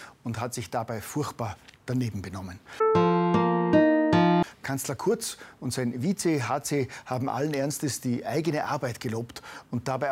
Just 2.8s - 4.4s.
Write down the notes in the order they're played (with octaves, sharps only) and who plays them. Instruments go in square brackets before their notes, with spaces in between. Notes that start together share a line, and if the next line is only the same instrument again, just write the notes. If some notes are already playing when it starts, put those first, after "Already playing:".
Already playing: [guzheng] A4
[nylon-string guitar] F3
A#3
D#4
F3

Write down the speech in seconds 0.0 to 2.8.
und hat sich dabei furchtbar daneben benommen.